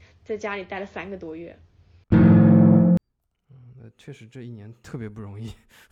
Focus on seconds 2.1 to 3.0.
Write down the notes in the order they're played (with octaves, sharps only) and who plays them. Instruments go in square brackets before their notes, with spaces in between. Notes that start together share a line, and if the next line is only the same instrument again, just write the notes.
[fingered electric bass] A2 D#3 [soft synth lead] F3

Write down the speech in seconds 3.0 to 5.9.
嗯，那确实这一年特别不容易，